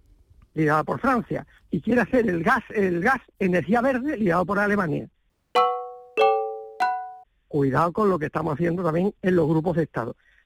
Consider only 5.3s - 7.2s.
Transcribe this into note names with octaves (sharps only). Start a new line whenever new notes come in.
B4 F#5 A5 C#6 E6
A4 C#5 G5 D6
F#5 B5 F#6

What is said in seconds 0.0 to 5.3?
liderada por Francia, y quiere hacer el gas, el gas energía verde, liderado por Alemania.